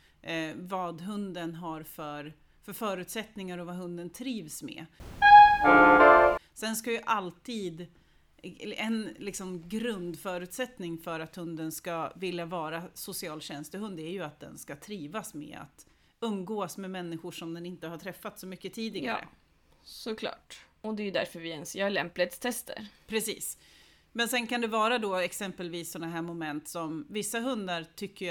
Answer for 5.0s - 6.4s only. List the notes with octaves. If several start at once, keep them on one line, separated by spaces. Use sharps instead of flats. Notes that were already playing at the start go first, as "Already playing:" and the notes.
G#5
G#2 D3 F3 D4 F5 F#5
E4 F4 A4 C5 D5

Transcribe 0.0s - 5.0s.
eh, vad hunden har för för förutsättningar och vad hunden trivs med.